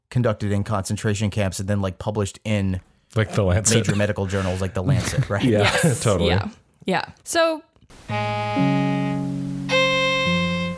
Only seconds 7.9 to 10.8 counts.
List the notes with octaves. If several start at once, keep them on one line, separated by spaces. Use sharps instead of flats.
A2 G#3
C#3 F#3 C#4
C5
F#2 F3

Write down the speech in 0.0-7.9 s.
conducted in concentration camps and then like published in Like the Lancet. major medical journals like the Lancet, right? Yeah, Yes. totally. Yeah. Yeah. So,